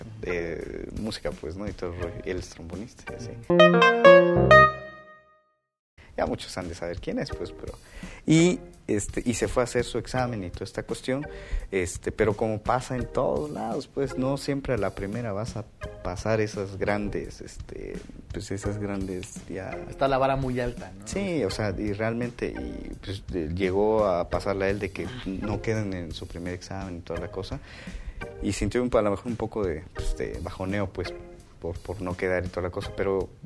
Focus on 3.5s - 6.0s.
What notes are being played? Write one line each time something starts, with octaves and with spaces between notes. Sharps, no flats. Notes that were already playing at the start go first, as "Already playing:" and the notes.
Already playing: F3
D#5
A#3
C5
F3 C#5
C2
D#5